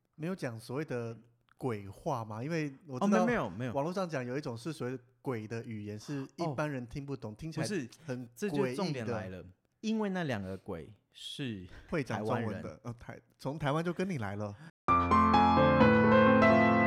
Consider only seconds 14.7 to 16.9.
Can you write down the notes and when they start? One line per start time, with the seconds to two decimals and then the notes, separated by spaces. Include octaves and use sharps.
14.88 F2 D6
15.11 A3 C6
15.34 F2 G#5
15.57 D3 C5
15.80 A2 B4
16.04 A3
16.12 C5
16.26 C4
16.42 E5
16.50 F3